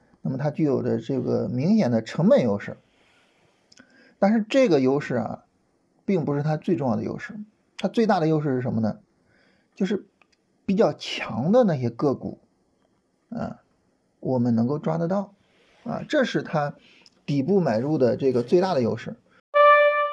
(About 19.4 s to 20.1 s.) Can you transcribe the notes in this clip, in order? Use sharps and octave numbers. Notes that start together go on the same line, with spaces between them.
D5